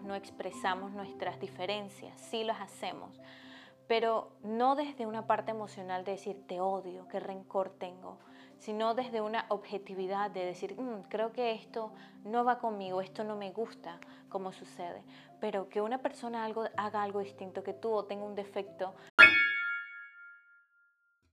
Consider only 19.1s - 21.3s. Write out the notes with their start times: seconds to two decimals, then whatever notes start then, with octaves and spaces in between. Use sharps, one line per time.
19.19 F6 G#6 A6 C#7 D#7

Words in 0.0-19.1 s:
no expresamos nuestras diferencias, sí las hacemos, pero no desde una parte emocional de decir te odio, qué rencor tengo, sino desde una objetividad de decir, mm, creo que esto no va conmigo, esto no me gusta, como sucede. Pero que una persona haga algo distinto que tú o tenga un defecto,